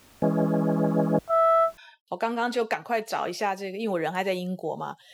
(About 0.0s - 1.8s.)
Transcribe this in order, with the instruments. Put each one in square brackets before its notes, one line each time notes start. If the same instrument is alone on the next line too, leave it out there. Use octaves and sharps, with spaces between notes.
[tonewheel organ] E3 G#3 C#4
[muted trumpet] E5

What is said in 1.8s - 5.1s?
我刚刚就赶快找一下这个，因为我人还在英国嘛，